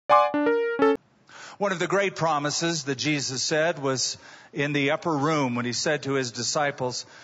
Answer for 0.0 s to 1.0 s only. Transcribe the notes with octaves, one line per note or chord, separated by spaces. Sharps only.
D5 F#5 G#5 C6 D6
D4
A#4
C#4 A4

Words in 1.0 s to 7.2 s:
One of the great promises that Jesus said was in the upper room when he said to his disciples,